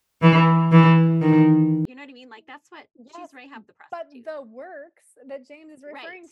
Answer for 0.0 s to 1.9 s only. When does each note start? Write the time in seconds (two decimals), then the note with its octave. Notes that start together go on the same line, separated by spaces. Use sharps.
0.22 E3
0.71 E3
1.21 D#3